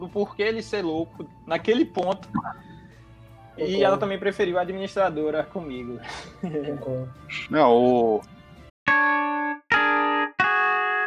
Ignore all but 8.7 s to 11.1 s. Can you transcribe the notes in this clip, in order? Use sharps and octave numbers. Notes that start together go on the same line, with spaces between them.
D4 C#5
D4 G#4 A#4
F#4 G#4